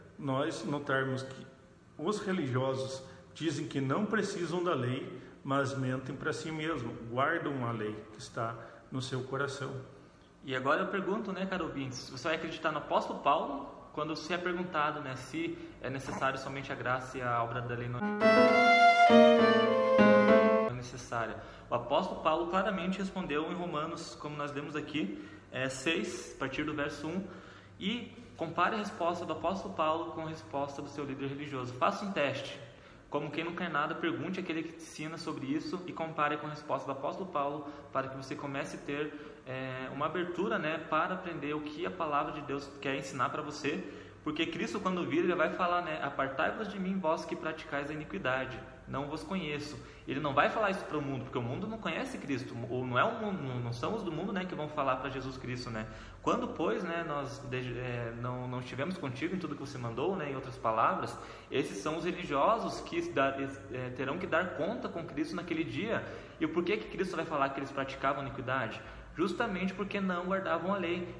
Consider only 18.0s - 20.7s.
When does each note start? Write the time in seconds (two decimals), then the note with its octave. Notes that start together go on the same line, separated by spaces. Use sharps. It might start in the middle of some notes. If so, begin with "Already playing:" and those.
Already playing: G#3
18.21 A3 E5
18.36 B3
18.50 F5
19.09 A#3 D#5
19.39 A3 D5
19.69 C5
19.98 G#3
20.28 A3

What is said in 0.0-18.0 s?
nós notarmos que os religiosos dizem que não precisam da lei, mas mentem para si mesmos, guardam a lei que está no seu coração. E agora eu pergunto, né, caro ouvintes, você vai acreditar no apóstolo Paulo quando se é perguntado, né, se é necessário somente a graça e a obra da lei não